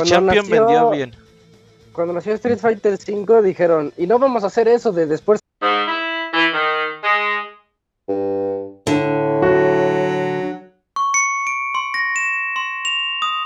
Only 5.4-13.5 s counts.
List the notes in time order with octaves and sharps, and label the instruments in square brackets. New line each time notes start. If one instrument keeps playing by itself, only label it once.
[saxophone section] G#2
E4
E3
D#3
G#3
[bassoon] G2
[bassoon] A2 [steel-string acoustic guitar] D3
[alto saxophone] F#3 [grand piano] F#4
[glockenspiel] C#6
C#7
D7
C6
A#6
E7
C6
F7
D#6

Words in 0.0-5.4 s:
Cuando Champion nació- vendió bien. Cuando nació Street Fighter 5 dijeron, y no vamos a hacer eso de después